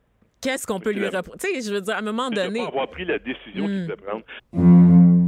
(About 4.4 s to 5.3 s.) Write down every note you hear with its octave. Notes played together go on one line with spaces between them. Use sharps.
F2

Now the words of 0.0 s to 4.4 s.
qu'est-ce qu'on peut lui reprocher? Tu sais, je veux dire, à un moment donné. pas avoir pris la décision qu'il devait prendre.